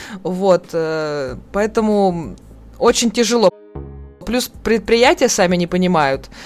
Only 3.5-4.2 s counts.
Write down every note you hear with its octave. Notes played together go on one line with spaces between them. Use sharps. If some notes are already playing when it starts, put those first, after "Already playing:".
Already playing: G#3 D#4
C#2